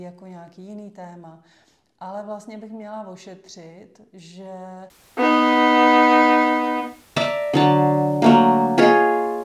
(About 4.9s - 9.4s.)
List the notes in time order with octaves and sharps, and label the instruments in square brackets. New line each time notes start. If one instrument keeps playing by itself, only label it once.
[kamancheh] B3 D#4
[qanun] D5 E5 A5 A#5
D3 F#3 A5
F#3 A3 A#3
F4 G#4 C#5 D#5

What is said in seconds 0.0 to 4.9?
jako nějaký jiný téma. Ale vlastně bych měla ošetřit, že